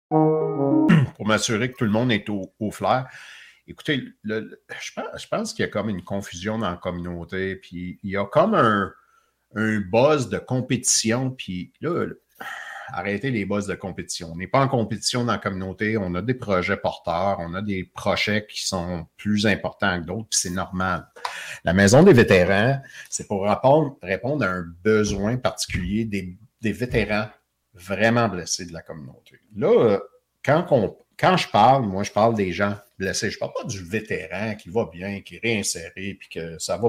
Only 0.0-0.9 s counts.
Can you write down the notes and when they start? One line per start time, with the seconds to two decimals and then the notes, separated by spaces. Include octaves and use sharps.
0.12 D#3 F#5
0.41 G#4
0.57 C#3
0.71 D#4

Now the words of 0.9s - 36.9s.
pour m'assurer que tout le monde est au, au flair. Écoutez, le- le- je pense, je pense qu'il y a comme une confusion dans la communauté, puis il y a comme un, un buzz de compétition, puis là, arrêtez les buzz de compétition. On n'est pas en compétition dans la communauté, on a des projets porteurs, on a des projets qui sont plus importants que d'autres, puis c'est normal. La Maison des vétérans, c'est pour répondre, à un besoin particulier des, vétérans vraiment blessés de la communauté. Là, quand, je parle, moi, je parle des gens blessés. Je parle pas du vétéran qui va bien, qui est réinséré, puis que ça va